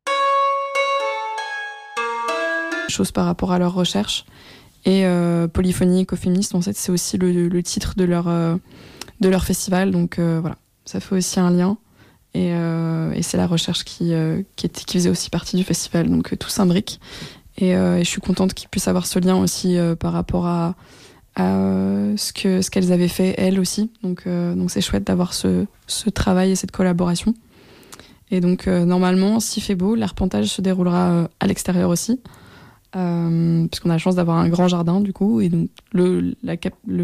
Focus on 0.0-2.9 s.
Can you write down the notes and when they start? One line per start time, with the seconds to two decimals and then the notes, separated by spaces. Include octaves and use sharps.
0.07 C#5
0.75 C#5
1.00 A4
1.38 G#5
1.97 A#3
2.28 E4
2.72 F4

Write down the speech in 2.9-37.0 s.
choses par rapport à leur recherche. Et euh, Polyphonie écoféministe, en fait, c'est aussi le, titre de leur, euh, de leur festival. Donc voilà, ça fait aussi un lien. Et, c'est la recherche qui, qui, faisait aussi partie du festival. Donc tout s'imbrique. Et, et, je suis contente qu'ils puissent avoir ce lien aussi par rapport à ce que ce qu'elles avaient fait elles aussi. Donc donc c'est chouette d'avoir ce, ce travail et cette collaboration. Et donc euh, normalement, s'il fait beau, l'arpentage se déroulera euh, à l'extérieur aussi. puisqu'on a la chance d'avoir un grand jardin du coup et donc le,